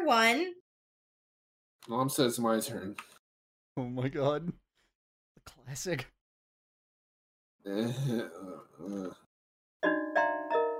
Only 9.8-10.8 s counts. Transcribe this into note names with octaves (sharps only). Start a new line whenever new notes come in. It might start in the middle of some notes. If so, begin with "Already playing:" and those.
D4 D#4 F4 F#4 D5 D#5
D5 E5 F5 G5 A#5 C6
A#4 D#5 E5 A#5